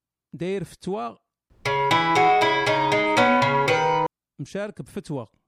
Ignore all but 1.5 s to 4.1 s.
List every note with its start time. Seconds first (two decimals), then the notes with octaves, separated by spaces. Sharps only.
1.65 C#3
1.91 E3 E4
2.15 G#3 F#4
2.41 C#3 E4
2.66 C#3 D#4
2.92 G#3
3.17 B3 C#4
3.42 C#3
3.68 D#3 B4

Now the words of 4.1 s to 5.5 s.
مشارك بفتوى.